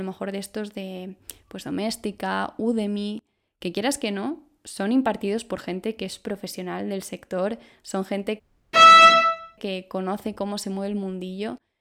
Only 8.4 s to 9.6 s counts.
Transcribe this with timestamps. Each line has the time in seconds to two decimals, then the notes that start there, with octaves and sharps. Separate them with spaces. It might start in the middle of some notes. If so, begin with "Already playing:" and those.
8.75 E5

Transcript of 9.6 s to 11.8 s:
que conoce cómo se mueve el mundillo